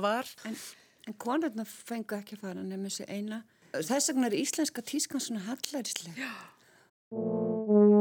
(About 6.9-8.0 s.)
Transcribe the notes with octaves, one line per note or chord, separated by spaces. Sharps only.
A#2 F3 A3
G#3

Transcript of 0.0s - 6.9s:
var. En, en konarna fengu ekki að fara nefnum þessi eina. Þess vegna er íslenska tískan svona hallærislega